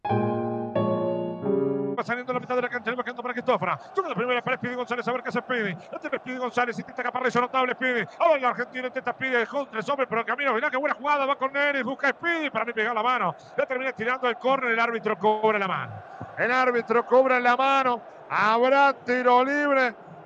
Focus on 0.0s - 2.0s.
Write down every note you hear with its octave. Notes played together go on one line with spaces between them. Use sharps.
G#5
A#2 G#3 G5
A#2 F3 G#3 C#5
C#3 G3